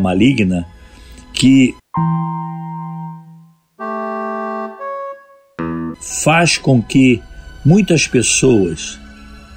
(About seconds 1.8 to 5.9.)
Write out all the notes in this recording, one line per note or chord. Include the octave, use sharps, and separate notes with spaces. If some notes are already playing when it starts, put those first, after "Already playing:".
E3 G5 A#5 C6
A3 G4
C#5
E2